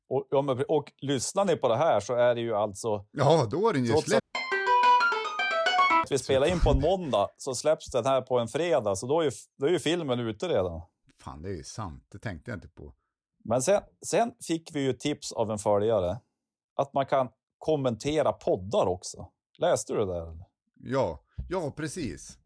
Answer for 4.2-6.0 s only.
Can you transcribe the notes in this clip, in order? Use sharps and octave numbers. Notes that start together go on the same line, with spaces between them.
C6
G4
B4
B4
F6
A4
D#6
G5
E5
F#5
C#6
E4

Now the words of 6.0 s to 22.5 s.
att vi spelar in på en måndag så släpps den här på en fredag, så då är ju, då är ju filmen ute redan. Fan, det är ju sant. Det tänkte jag inte på. Men sen, sen fick vi ju tips av en följare att man kan kommentera poddar också. Läste du det där? Ja, ja precis.